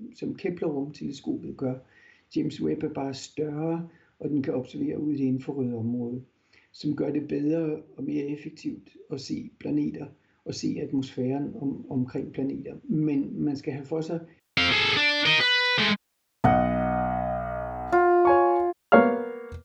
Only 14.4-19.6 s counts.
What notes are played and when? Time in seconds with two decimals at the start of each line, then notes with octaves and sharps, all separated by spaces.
14.58 C4 F5
14.72 G#4 A4
14.96 D4
15.26 A#4 D#5
15.40 B4
15.78 G#3 A3
16.44 B1 D#5 F#5
17.92 F4
18.25 C#5 G#5 C#6
18.92 A#3 B3 C#5 F5 F6